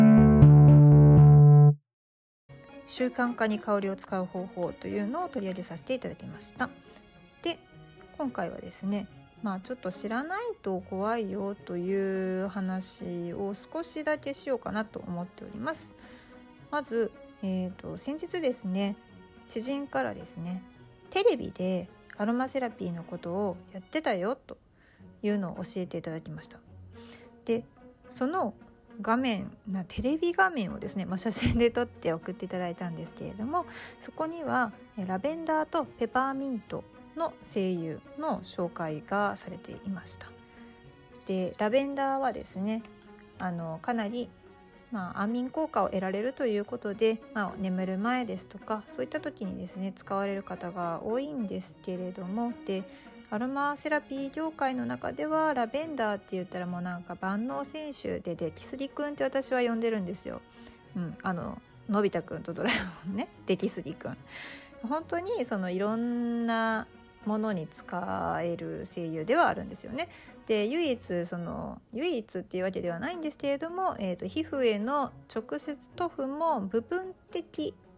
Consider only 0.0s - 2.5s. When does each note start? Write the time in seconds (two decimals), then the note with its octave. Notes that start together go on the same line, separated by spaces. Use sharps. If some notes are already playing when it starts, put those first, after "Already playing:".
Already playing: D3 A3
0.18 D2
0.42 D3
0.68 D3
0.92 D2
1.17 D3